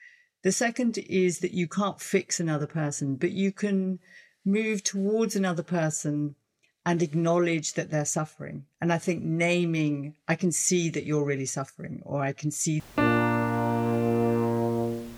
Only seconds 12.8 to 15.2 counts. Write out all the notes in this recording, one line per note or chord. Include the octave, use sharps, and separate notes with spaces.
A#2 D4